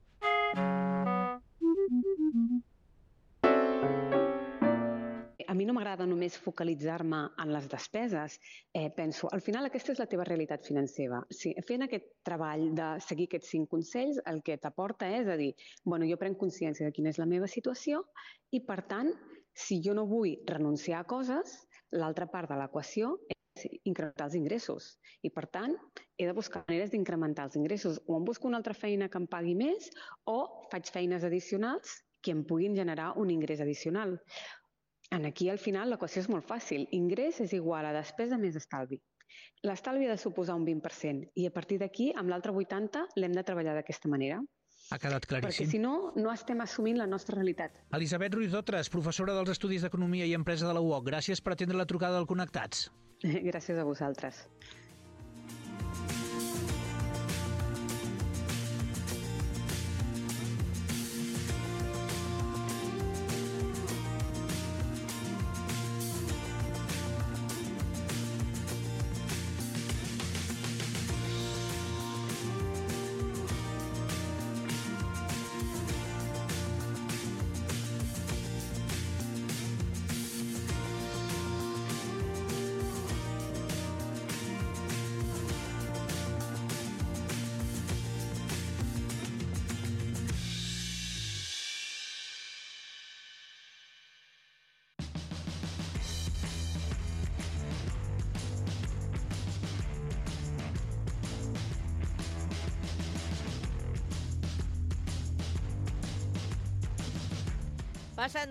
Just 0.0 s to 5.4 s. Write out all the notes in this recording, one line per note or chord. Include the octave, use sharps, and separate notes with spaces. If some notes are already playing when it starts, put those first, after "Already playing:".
G#4 F5
C#3 F#3
B3
E4
G4
B3
G4
D#4
A#3
B3
C4 C#4 F#4 A4 D5 E5
C#3
C#4 G4 C#5
A#2 D5